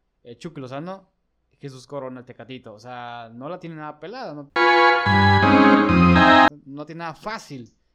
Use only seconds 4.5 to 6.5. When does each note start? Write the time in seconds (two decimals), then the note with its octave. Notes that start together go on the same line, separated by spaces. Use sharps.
4.56 F4 B4 G#5 C#6
5.06 G2 G#5 B5
5.43 G#3 C4 C#4 D#4
5.89 F2 C4 D#6
6.16 C4 D#4 E5 G5 G#5 A#5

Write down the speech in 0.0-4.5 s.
eh, Chucky Lozano, Jesús Corona, el Tecatito. O sea, no la tiene nada pelada,